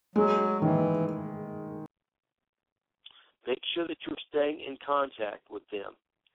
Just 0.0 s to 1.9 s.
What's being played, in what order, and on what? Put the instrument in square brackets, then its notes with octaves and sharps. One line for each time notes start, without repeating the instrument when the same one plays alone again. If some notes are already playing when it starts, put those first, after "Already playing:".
[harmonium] F#3 [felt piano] G#3
[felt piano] D#3 [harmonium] E3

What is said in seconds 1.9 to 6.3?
make sure that you're staying in contact with them.